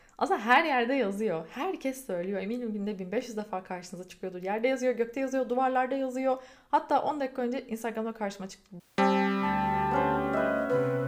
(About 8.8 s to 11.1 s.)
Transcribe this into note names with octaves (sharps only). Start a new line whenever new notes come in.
G3 C4 A5
D2 A5
B3 C#4 C5
B4 D#5 E5
C3 B3 B4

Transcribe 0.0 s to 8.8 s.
Aslında her yerde yazıyor. Herkes söylüyor. Eminim günde 1500 defa karşınıza çıkıyordur. Yerde yazıyor, gökte yazıyor, duvarlarda yazıyor. Hatta 10 dakika önce Instagram'da karşıma çıktı.